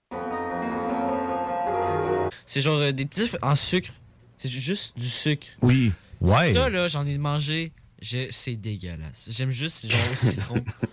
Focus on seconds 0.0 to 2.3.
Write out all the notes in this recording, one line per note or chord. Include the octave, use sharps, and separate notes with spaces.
F2 B3
D#4
F2
A#3
F2
B3
F2 A#3 C#4
F3
F3
F3
F#2 G#4
A#4
D#3 F4 G#4
F#2 F#4 A#4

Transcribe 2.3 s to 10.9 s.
C'est genre euh, des petits œufs en sucre. C'est juste du sucre. Oui. Ouais. Ça, là, j'en ai mangé. C'est dégueulasse. J'aime juste genre au citron.